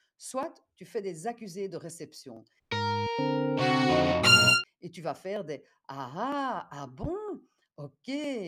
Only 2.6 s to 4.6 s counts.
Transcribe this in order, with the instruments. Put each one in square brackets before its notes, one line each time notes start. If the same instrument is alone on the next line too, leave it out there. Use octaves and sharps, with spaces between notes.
[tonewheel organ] G#2 [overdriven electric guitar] A#4
[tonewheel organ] D3 C4
[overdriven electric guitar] C3 [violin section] F#4
[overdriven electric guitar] F2 D#4
[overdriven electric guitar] B1 [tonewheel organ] G2 A#2 [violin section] F6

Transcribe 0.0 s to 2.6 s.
soit tu fais des accusés de réception